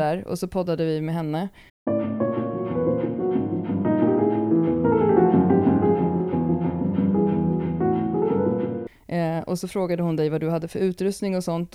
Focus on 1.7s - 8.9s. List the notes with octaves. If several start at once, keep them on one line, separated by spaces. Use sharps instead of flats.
A2 D5
A2
A#2 C#5
A#2
F#3
E2
B4
A#2 C5
A#2
F#3 F#4
G#2
F3
G2
A#2 D#4
A#2
G4
A2 G#4
A2
E3
E2
A2 A#4
A4
A2 G#4
G4
F3 F#4
F#2
G#2 G4
G#2
F3 G#4
F2
F#3
E2
F3
F2
G2
G2
E3 G#4
E2
F#3
E2
A2 F#4
A2
F#3 G#4
A4
G2 A#4
B4
A#2
A#2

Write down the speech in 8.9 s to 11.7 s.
Eh, och så frågade hon dig vad du hade för utrustning och sånt.